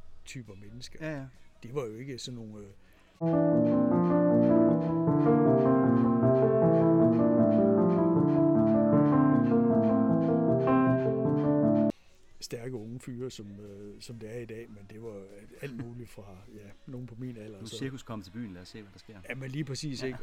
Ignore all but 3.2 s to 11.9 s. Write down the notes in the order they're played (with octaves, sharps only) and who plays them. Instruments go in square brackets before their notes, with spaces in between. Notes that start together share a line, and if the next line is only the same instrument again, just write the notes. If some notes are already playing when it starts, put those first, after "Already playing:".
Already playing: [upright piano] E3
D4
A#2
C4
F3
D4
A#2
E4
E3
E4
D3
A#3
C3
C4
A#2
C4
C3
A3
E3
E4
A#2
D4
A2
G3
F3
E4
D3
E4
A2
D4
D3
C4
A#2
A#3
A2
C4
E3
A#3
C3
C4
C3
A3
D3
D4
A2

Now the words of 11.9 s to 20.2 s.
stærke unge fyre, som, øh, som det er i dag, men det var alt muligt fra ja, nogen på min alder. Nu så- cirkus kommet til byen, lad os se, hvad der sker. Ja, men lige præcis, ikke?